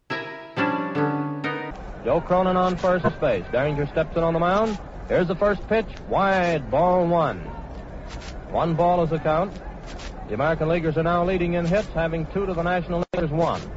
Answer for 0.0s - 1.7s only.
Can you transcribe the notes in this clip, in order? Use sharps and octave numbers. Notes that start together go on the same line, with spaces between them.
E4 A#4 E5 G#5 A#5
F3 G3 C#4 D4 E4
D3 B3 C#4
B3 D#4 A#4